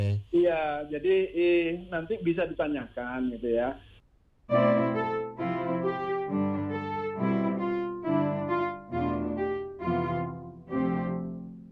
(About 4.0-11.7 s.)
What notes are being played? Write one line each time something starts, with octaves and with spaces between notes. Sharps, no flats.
B2 A3 C4 E4 D5
A4
C3 F3 C4 E4 F4
G4
G2 D3 G3 D4
A4
B2 G3 C4 E4
F4
G2 D3 G3 D4 E4
F4
E2 B2 A3 D4 F4
G4
F2 C3 E3 B3 F4
D2 C3 F3 C4 G4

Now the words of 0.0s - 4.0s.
Iya, jadi eh, nanti bisa ditanyakan gitu ya.